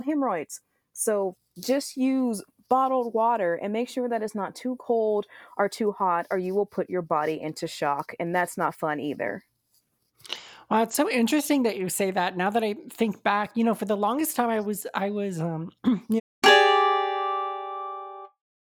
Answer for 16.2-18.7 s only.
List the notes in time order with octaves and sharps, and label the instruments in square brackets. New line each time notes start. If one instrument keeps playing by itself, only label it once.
[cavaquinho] G4 G#4 D5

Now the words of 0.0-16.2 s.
hemorrhoids. So just use bottled water and make sure that it's not too cold or too hot, or you will put your body into shock. And that's not fun either. Well, it's so interesting that you say that. Now that I think back, you know, for the longest time I was I was um, you